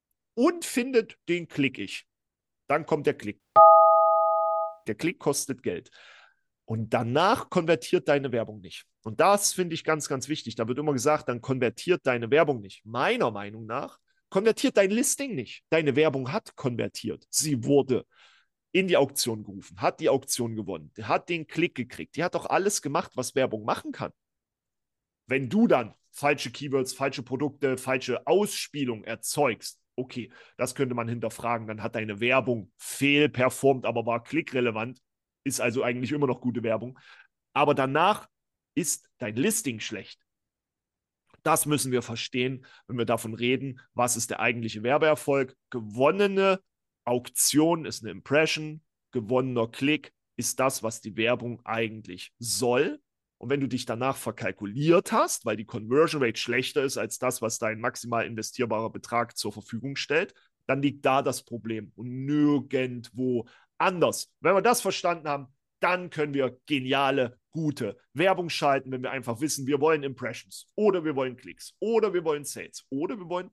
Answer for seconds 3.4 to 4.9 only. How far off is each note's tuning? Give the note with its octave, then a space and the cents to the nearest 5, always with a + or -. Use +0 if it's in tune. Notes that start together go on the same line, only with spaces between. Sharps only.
E5 -15 G#5 +0 D#6 +0